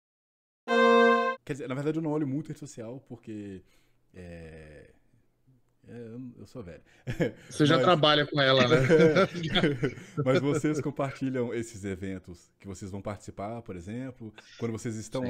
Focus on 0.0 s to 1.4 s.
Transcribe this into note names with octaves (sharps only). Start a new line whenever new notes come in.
A#3 C5